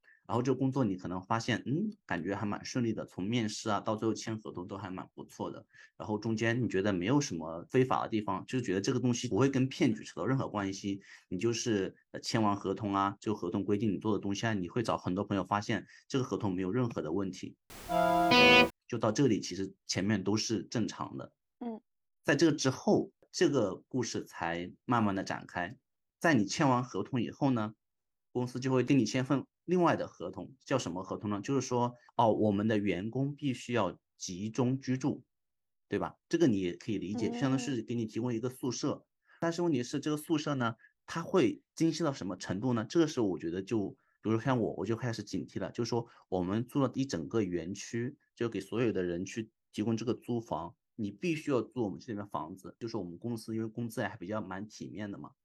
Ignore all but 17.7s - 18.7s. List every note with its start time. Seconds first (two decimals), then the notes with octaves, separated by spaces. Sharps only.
17.90 F3 E4 F5
18.31 D#2 A2 E3 B3